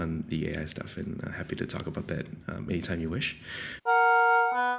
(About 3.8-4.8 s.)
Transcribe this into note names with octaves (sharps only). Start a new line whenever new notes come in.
A#4 F#5
B3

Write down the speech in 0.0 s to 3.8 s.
on the AI stuff, and I'm happy to talk about that um, anytime you wish.